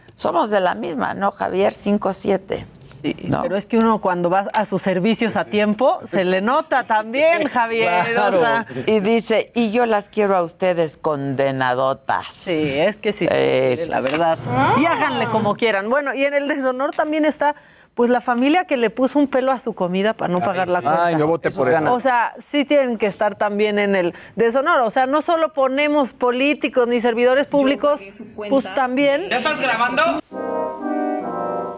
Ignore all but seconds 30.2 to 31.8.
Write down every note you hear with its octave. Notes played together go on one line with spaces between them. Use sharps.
G2 C3 A#3 C4 D#4
B3 D4 D#4 F#4 G4
G2 B2 F3 G3 A#3 C4